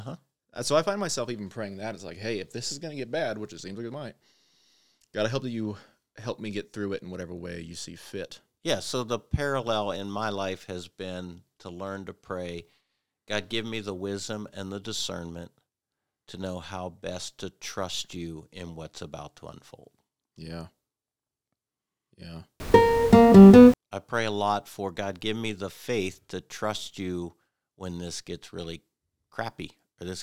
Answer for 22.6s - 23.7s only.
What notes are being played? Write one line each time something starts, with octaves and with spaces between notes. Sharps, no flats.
A#4
A#3
G3
B3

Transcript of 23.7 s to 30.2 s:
I pray a lot for God, give me the faith to trust you when this gets really crappy this